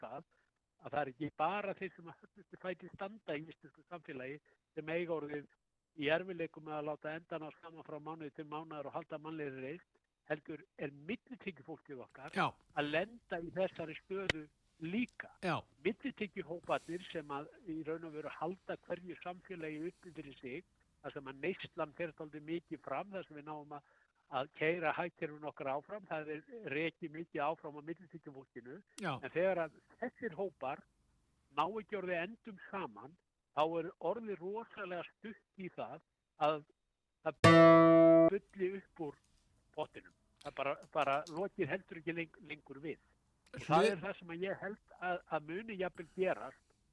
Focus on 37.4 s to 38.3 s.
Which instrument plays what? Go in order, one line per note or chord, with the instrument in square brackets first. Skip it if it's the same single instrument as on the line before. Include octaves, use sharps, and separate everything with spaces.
[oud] E3